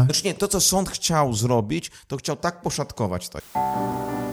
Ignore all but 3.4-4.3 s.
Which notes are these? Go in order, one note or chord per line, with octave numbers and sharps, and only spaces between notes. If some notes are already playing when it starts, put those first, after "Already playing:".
C2 F#5 A5
B2 G3 D4
C2
B2 G3 D4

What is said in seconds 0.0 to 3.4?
Znaczy nie, to co sąd chciał zrobić, to chciał tak poszatkować to.